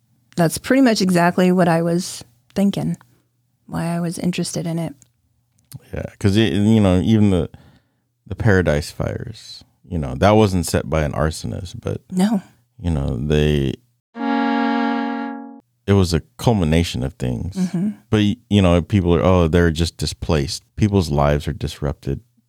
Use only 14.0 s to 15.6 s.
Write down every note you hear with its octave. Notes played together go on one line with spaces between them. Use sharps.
A#3 C#4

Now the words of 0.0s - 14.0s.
that's pretty much exactly what I was thinking. Why I was interested in it. Yeah, because you know even the the Paradise Fires, you know that wasn't set by an arsonist, but No. You know they